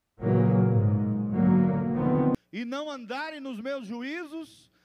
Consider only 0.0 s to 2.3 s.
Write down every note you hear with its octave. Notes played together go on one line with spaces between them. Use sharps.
A#2 C#3 E3 F#3 A#3
G#2
B2 D3 F#3 A#3
D3 D#3 F3 B3 C4